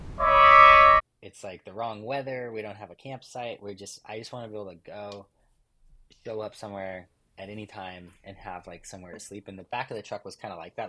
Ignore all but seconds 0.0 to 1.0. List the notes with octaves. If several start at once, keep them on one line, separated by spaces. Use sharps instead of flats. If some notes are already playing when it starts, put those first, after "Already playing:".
C#5 D#5 E5 B5 D6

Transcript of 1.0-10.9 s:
it's like the wrong weather. We don't have a campsite. We're just, I just want to be able to go show up somewhere at any time and have like somewhere to sleep. And the back of the truck was kind of like that.